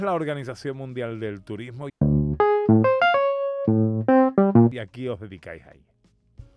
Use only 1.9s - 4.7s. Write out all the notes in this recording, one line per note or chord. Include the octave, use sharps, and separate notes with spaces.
D2
G#4
A2
C5
F5
C#5
A2
C4
G3
A#2